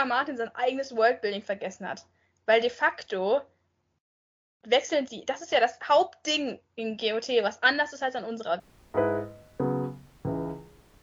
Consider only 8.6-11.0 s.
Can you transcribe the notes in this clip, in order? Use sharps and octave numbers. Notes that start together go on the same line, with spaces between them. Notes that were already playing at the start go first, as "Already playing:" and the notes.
G#2 G#3 E4 B4
C#3 F#3 B3
C#2 C#3 E3